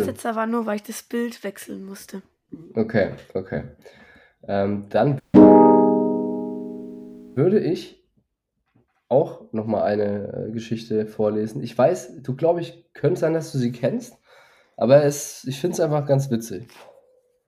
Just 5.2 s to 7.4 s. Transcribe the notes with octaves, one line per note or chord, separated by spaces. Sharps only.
G3 B3 D#4 G#4